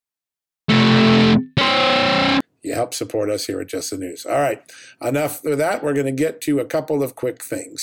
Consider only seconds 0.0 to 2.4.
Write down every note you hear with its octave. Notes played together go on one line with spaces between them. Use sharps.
C3 A3
C#4 C5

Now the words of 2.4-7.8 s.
you help support us here at Just the News. All right, enough of that. We're going to get to a couple of quick things.